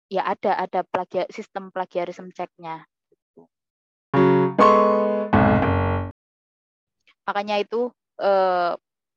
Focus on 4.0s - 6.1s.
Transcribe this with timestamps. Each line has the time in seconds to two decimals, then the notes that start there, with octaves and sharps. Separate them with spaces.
4.14 C#3 F#3
4.58 G#3 B3 A4 C6 C#6
5.33 F1 B1 G#2
5.62 F#1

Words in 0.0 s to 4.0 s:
ya ada ada plagiar, sistem plagiarisme ceknya.